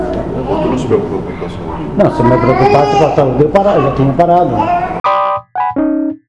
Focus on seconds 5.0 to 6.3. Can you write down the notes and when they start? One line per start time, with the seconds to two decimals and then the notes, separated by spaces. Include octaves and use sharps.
5.04 D5 G5 B5 C6 D6 D#6
5.55 F#5 G#5 B5
5.76 C#4 D#4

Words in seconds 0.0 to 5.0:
Ou tu não se preocupa com a saúde? Não, se eu me preocupasse com a saúde, eu, parava, eu já tinha parado.